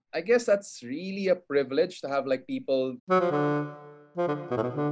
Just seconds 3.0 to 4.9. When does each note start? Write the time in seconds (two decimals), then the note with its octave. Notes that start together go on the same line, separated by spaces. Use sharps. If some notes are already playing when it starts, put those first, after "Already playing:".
3.10 F#3
3.20 F3
3.31 D3
4.17 F3
4.28 D3
4.51 B2
4.57 A2
4.63 B2
4.75 D3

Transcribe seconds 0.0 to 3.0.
I guess that's really a privilege to have like people